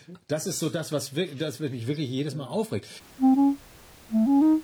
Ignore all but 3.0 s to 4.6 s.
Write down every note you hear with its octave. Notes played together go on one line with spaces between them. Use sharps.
C4
C#4
A3
C#4
D#4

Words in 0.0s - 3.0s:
Das ist so das, was wir- das mich wirklich jedes Mal aufregt.